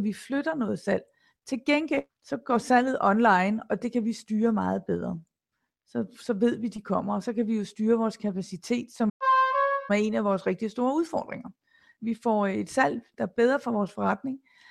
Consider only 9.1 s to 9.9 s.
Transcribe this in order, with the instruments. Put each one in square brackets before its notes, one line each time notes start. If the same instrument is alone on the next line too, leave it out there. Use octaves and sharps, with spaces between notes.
[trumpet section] C5
C#5